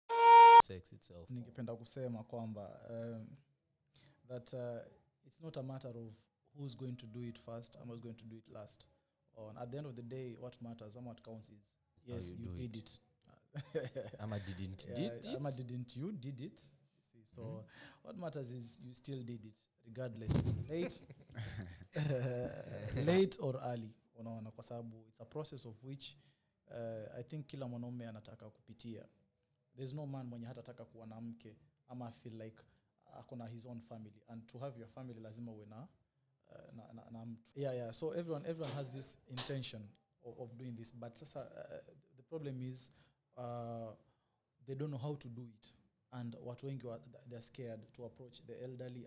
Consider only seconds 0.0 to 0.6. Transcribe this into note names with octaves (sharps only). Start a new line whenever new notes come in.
A#4